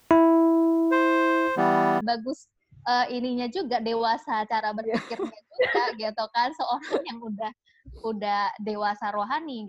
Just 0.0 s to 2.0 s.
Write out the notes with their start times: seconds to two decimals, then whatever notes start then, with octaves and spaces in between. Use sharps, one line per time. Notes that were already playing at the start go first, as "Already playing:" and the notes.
0.11 E4
0.91 C5
1.57 E3 G3 B3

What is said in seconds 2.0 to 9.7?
bagus uh, ininya juga dewasa cara berpikirnya juga gitu kan seorang yang udah udah dewasa rohani